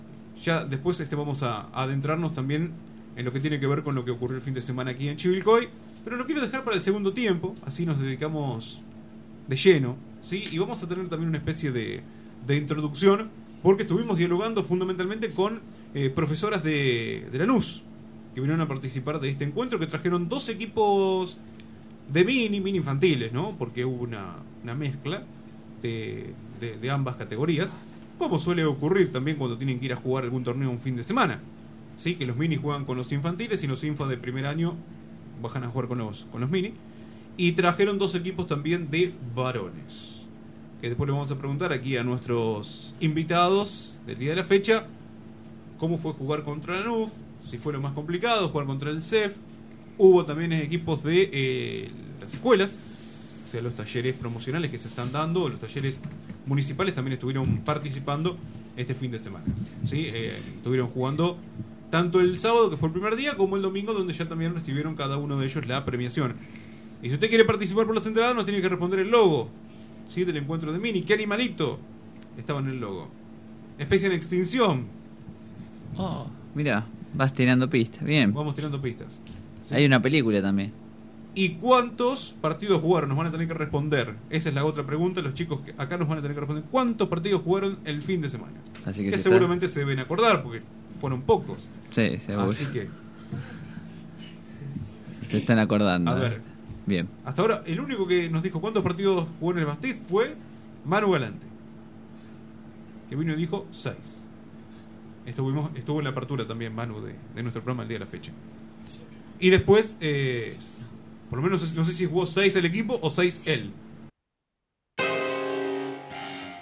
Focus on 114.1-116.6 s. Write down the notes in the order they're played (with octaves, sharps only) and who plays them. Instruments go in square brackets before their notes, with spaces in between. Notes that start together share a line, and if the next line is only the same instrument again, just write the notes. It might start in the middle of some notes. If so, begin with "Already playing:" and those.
[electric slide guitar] C#3 F#4 [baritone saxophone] G4 [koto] C5 D#5 E5
[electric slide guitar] F#2 F5 G5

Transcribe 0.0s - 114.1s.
Ya después este, vamos a, a adentrarnos también en lo que tiene que ver con lo que ocurrió el fin de semana aquí en Chivilcoy, pero lo quiero dejar para el segundo tiempo, así nos dedicamos de lleno, ¿sí? Y vamos a tener también una especie de, de introducción, porque estuvimos dialogando fundamentalmente con eh, profesoras de, de Lanús, que vinieron a participar de este encuentro, que trajeron dos equipos de mini, mini infantiles, ¿no? Porque hubo una, mezcla de ambas categorías, como suele ocurrir también cuando tienen que ir a jugar algún torneo un fin de semana. Sí, que los mini juegan con los infantiles y los infas de primer año bajan a jugar con los, con los mini. Y trajeron dos equipos también de varones. Que después le vamos a preguntar aquí a nuestros invitados del día de la fecha cómo fue jugar contra la NUF, si fue lo más complicado, jugar contra el CEF. Hubo también equipos de eh, las escuelas, o sea, los talleres promocionales que se están dando, los talleres municipales también estuvieron participando este fin de semana. ¿sí? Eh, estuvieron jugando tanto el sábado, que fue el primer día, como el domingo, donde ya también recibieron cada uno de ellos la premiación. Y si usted quiere participar por las entradas, nos tiene que responder el logo ¿sí? del encuentro de Mini. ¿Qué animalito estaba en el logo? Especie en extinción. Oh, mira, vas tirando pistas. Bien. Vamos tirando pistas. ¿sí? Hay una película también. ¿Y cuántos partidos jugaron? Nos van a tener que responder. Esa es la otra pregunta. Los chicos que acá nos van a tener que responder. ¿Cuántos partidos jugaron el fin de semana? Así que que se seguramente se deben acordar porque fueron pocos. Sí, seguro. Así que, Se están acordando. a ver, Bien. hasta ahora el único que nos dijo cuántos partidos jugó en el Bastiz fue Manu Galante. Que vino y dijo seis. Estuvimos, estuvo en la apertura también Manu de, de nuestro programa el día de la fecha. Y después, eh, por lo menos no sé si jugó seis el equipo o seis él.